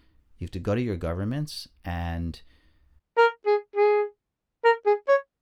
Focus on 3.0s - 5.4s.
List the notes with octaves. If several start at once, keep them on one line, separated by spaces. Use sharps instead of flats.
A#4
G#4
G#4
A#4
G#4
C#5